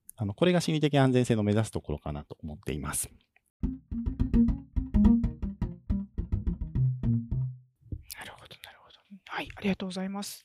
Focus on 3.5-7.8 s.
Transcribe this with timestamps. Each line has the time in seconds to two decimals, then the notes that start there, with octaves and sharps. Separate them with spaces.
3.63 C4
3.92 A#3
4.06 C4
4.20 C4
4.34 A#3
4.48 C#4
4.76 C4
4.94 G#3
5.04 A#3
5.24 D#3
5.42 G3
5.62 F3
5.90 G3
6.18 F3
6.32 G2
6.47 F3
6.61 D#3
6.75 C3
7.03 A#2
7.31 C3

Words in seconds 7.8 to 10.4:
なるほど、なるほど。はい、ありがとうございます。